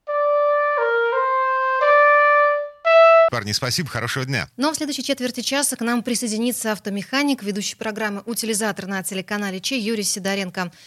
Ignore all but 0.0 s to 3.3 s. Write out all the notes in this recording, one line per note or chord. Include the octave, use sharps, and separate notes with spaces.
D5
A#4
C5
D5
E5